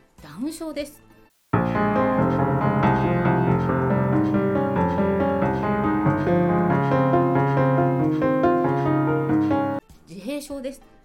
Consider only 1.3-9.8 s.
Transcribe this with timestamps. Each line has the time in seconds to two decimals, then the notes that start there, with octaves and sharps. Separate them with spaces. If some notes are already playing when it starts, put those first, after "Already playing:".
1.53 A#1
1.75 G#3
1.96 C4
2.18 F1
2.39 C#3
2.61 G#3
2.83 C2
3.04 F3
3.25 C2
3.47 F1
3.69 C3
3.90 G3
4.12 G#2
4.34 G3
4.55 C#4
4.76 F2
4.98 G3
5.20 C#4
5.42 C2
5.63 G#3
5.84 D#4
6.05 G1
6.27 F3
6.49 G#3
6.70 C#3
6.91 C4
7.13 F4
7.35 C#3
7.57 C4
7.78 F4
7.99 D#3
8.22 C4
8.43 F4
8.64 C#3
8.85 D#4
9.07 A#4
9.29 G#2
9.51 C#4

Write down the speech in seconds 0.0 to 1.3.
ダウン症です